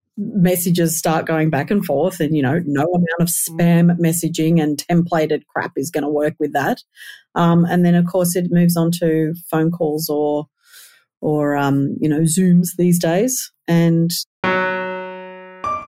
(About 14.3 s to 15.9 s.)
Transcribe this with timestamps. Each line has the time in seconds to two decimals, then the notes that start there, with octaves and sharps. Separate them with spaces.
14.44 F#3
15.64 D6